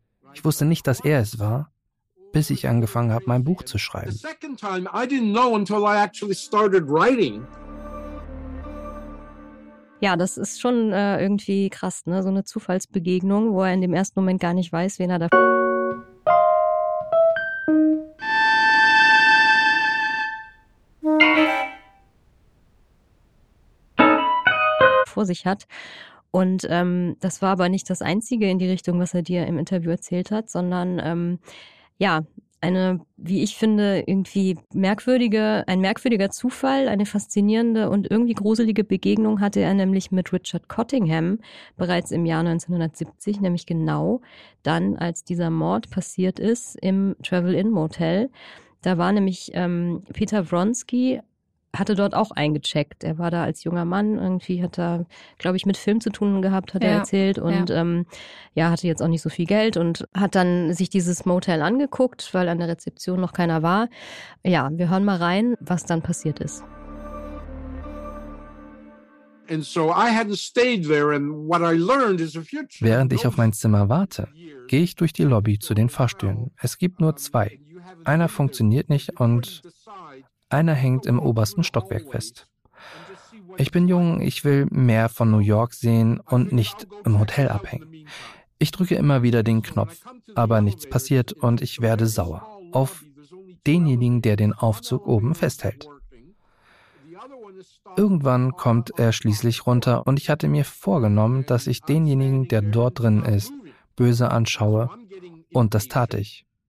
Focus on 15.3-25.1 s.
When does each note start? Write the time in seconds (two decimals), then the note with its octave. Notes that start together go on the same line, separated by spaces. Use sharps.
15.32 A#3 F#4 C#5 C#6 F#6
16.27 D#5 F5 C6
17.12 E5
17.36 G6
17.68 D#4
18.25 A5 G6
21.03 D#4
21.21 F#4 B4 F5
21.35 C#4 D#4 E4 A4
21.47 G5
23.99 B3 C#4 D#4 A4
24.18 B5
24.47 D#5 F#5
24.81 C5 D#5 F#6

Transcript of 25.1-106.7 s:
vor sich hat. Und ähm, das war aber nicht das Einzige in die Richtung, was er dir im Interview erzählt hat, sondern ähm, ja, eine, wie ich finde, irgendwie merkwürdige, ein merkwürdiger Zufall, eine faszinierende und irgendwie gruselige Begegnung hatte er nämlich mit Richard Cottingham bereits im Jahr 1970, nämlich genau dann, als dieser Mord passiert ist im Travel-In Motel. Da war nämlich ähm, Peter Wronski hatte dort auch eingecheckt. Er war da als junger Mann, irgendwie hat er, glaube ich, mit Film zu tun gehabt, hat ja, er erzählt. Und ja. Ähm, ja, hatte jetzt auch nicht so viel Geld und hat dann sich dieses Motel angeguckt, weil an der Rezeption noch keiner war. Ja, wir hören mal rein, was dann passiert ist. Während ich auf mein Zimmer warte, gehe ich durch die Lobby zu den Fahrstühlen. Es gibt nur zwei. Einer funktioniert nicht und einer hängt im obersten Stockwerk fest. Ich bin jung, ich will mehr von New York sehen und nicht im Hotel abhängen. Ich drücke immer wieder den Knopf, aber nichts passiert und ich werde sauer auf denjenigen, der den Aufzug oben festhält. Irgendwann kommt er schließlich runter und ich hatte mir vorgenommen, dass ich denjenigen, der dort drin ist, böse anschaue und das tat ich.